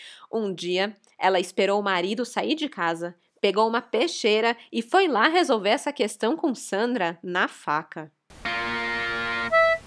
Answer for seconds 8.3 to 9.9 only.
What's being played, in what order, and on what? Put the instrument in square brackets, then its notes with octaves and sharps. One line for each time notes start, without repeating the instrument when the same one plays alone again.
[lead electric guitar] A#3 F4
[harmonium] E5